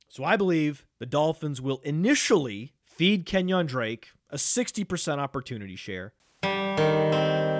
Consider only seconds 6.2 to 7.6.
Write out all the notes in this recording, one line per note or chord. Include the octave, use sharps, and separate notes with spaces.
G3
D#3
C4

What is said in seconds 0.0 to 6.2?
So I believe the Dolphins will initially feed Kenyon Drake a 60% opportunity share.